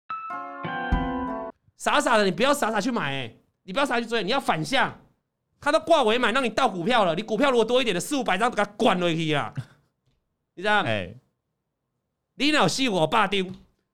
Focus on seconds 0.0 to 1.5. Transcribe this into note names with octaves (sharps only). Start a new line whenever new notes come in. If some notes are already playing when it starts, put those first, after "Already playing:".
E6
C#4 F4
F3 B3 G5
C4 B4
A3 F#4